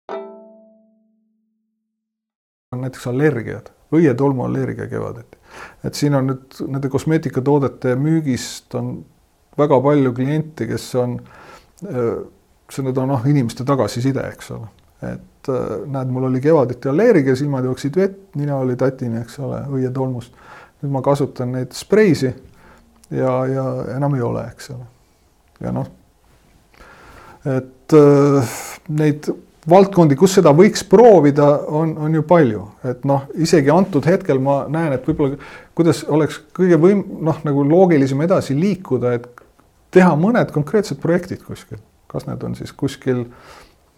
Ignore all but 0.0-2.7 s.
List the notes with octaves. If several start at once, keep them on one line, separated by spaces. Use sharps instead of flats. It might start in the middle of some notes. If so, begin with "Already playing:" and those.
G3 A3 E4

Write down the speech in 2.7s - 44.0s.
on näiteks allergiad, õietolmuallergia kevadeti. et siin on nüüd nende kosmeetikatoodete müügist on väga palju kliente, kes on, see nüüd on noh, inimeste tagasiside, eks ole. et näed, mul oli kevaditi allergia, silmad jooksid vett, nina oli tatine, eks ole, õietolmust. Nüüd ma kasutan neid spreisi ja, ja enam ei ole, eks ole. ja noh, et neid valdkondi, kus seda võiks proovida, on, on ju palju, et noh, isegi antud hetkel ma näen, et võib-olla kuidas oleks kõige võim-, noh, nagu loogilisem edasi liikuda, et teha mõned konkreetsed projektid kuskil, kas need on siis kuskil,